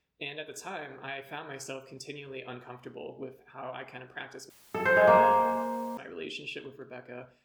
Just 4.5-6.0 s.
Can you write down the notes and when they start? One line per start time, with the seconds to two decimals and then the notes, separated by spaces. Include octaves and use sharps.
4.74 A4
4.85 C5
4.96 G#3
5.07 A#3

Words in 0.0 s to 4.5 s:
And at the time, I found myself continually uncomfortable with how I kind of practiced